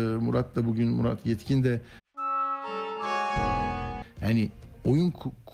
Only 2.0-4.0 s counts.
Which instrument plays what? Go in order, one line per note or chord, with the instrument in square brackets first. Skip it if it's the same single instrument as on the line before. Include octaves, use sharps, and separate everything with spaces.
[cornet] C#4 [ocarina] E6
[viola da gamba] G3 A4 [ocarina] A#5
[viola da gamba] G#3 F#4 C#5 [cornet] G#5 [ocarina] D6
[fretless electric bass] E1 B1 G#2 [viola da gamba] B3 [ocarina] A#4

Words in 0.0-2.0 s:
Murat da bugün Murat Yetkin de